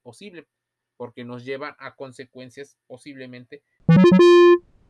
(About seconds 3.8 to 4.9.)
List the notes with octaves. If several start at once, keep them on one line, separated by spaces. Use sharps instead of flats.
E3
F#3
F4
F#3
F4